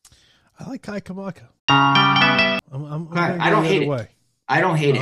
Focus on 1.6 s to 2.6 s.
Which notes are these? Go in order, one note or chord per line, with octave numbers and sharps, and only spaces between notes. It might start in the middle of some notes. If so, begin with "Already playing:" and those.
C#3 A#5
G3 G5
G5
B3 E5
E5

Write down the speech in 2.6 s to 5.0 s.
I'm, I'm, I'm I don't hate it. Way. I don't hate it.